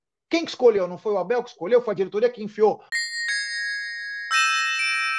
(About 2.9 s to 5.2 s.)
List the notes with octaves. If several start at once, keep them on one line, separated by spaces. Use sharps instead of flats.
A#6 C7
G#6 C#7
E6 G6 A#6 D#7 E7
D7